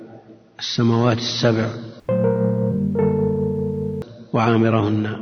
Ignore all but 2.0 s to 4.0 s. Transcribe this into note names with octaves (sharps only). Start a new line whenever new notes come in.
A#2 F#3 A3 C5
A#4
A#2 F#3 A3
F#2 D3 G3 A#3
A#4
F#2 D3 G3 A#3 A4